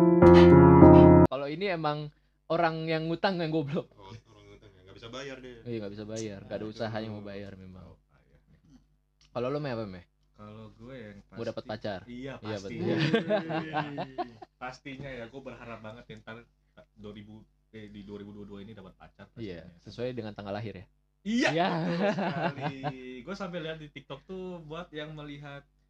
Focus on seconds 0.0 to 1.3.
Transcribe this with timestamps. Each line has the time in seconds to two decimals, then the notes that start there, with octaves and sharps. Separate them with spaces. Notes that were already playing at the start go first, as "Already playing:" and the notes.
Already playing: F3 E4
0.22 F2
0.52 C#3
0.82 F2 D#4